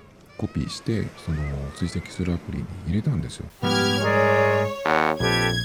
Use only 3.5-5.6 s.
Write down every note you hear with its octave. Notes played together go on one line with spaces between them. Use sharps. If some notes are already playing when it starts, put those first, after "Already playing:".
G#2 F3 G3 B3 G4 F6 G#6
G#3 G#4 A#4 C#5 D5
D#2 F#5
A#1 F2 G4 A4 B4 G#6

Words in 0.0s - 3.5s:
コピーしてその追跡するアプリに入れたんですよ。